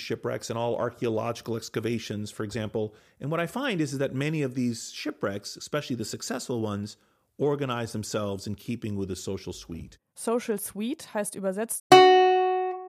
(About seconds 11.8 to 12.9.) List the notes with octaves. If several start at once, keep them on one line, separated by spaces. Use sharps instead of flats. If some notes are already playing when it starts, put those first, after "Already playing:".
F#4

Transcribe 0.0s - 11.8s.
shipwrecks and all archaeological excavations, for example. And what I find is, is that many of these shipwrecks, especially the successful ones, organize themselves in keeping with a social suite. Social Suite heißt übersetzt